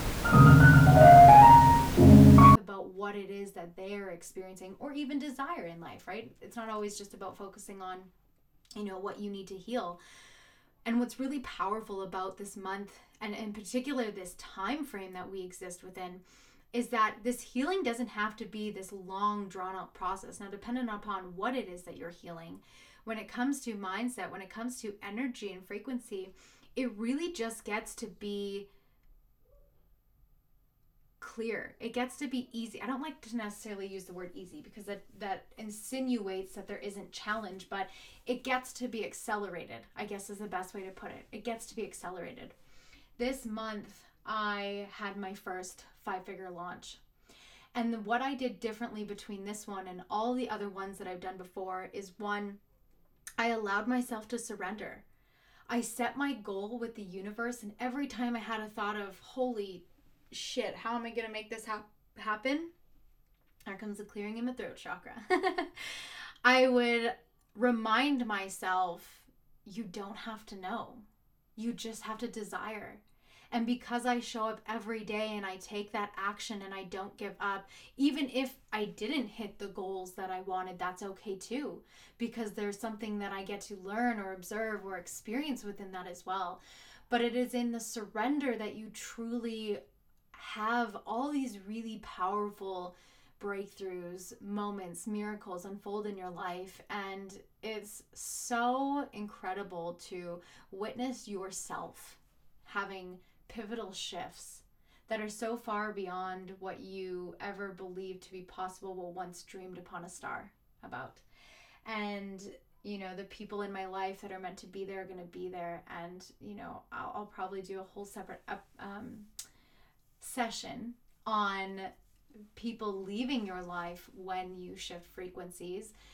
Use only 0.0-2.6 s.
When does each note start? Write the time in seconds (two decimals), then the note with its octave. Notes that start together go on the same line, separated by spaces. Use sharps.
0.24 F6
0.32 F1 D#2 C#3 D#6
0.46 F6
0.60 F#6
0.73 F6
0.87 F#5
0.96 D#5
1.01 F5
1.14 F5
1.28 G#5
1.41 A#5
1.97 F2 C#3 G#3
2.38 C#6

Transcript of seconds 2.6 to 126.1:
about what it is that they are experiencing or even desire in life, right? It's not always just about focusing on, you know, what you need to heal. And what's really powerful about this month and in particular this time frame that we exist within is that this healing doesn't have to be this long drawn out process. Now dependent upon what it is that you're healing, when it comes to mindset, when it comes to energy and frequency, it really just gets to be clear. It gets to be easy. I don't like to necessarily use the word easy because that that insinuates that there isn't challenge, but it gets to be accelerated. I guess is the best way to put it. It gets to be accelerated. This month I had my first five-figure launch. And what I did differently between this one and all the other ones that I've done before is one I allowed myself to surrender. I set my goal with the universe, and every time I had a thought of, holy shit, how am I going to make this ha- happen? There comes the clearing in the throat chakra. I would remind myself, you don't have to know. You just have to desire. And because I show up every day and I take that action and I don't give up, even if I didn't hit the goals that I wanted, that's okay too, because there's something that I get to learn or observe or experience within that as well. But it is in the surrender that you truly have all these really powerful breakthroughs, moments, miracles unfold in your life. And it's so incredible to witness yourself having pivotal shifts that are so far beyond what you ever believed to be possible or once dreamed upon a star about. And you know the people in my life that are meant to be there are going to be there. And you know I'll, I'll probably do a whole separate um, session on people leaving your life when you shift frequencies.